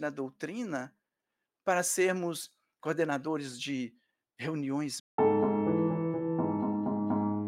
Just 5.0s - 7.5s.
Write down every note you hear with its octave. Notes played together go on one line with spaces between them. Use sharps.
G#2 A4
G#2
E3
E3
E3
G#2
G#2
G#2
G#2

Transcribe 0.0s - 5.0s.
na doutrina para sermos coordenadores de reuniões